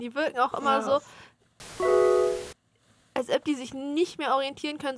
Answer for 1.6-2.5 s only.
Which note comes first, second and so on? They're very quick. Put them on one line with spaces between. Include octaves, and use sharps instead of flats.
F#4 E5 B4 G#4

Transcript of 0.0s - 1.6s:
Die wirken auch immer Ja. so,